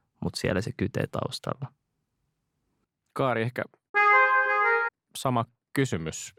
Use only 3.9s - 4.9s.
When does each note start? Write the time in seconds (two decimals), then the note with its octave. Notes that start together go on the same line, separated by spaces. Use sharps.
3.96 G#4
4.13 C5
4.47 G#4
4.65 A#4